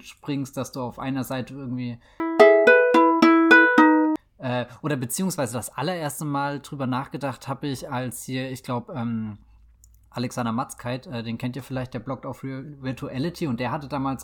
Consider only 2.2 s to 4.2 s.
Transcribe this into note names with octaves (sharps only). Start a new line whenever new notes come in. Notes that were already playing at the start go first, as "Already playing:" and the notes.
Already playing: E4
G#4 E5
B4
E4
E4
B4
D#4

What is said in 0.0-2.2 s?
springst, dass du auf einer Seite irgendwie